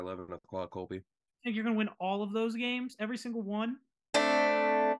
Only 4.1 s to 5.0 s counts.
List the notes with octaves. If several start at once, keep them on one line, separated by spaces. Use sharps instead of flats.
A3 C4 D4